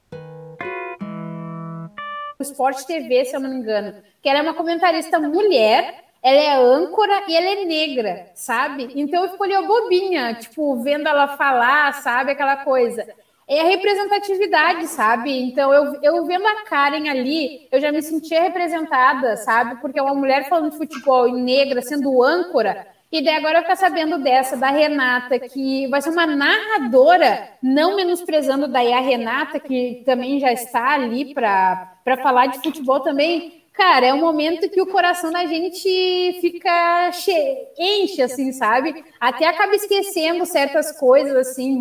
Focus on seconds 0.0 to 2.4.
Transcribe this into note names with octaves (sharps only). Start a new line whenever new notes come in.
D#3 B4 G#5
F4 F#4 G#4 B4 C#5
E3 G#3
D5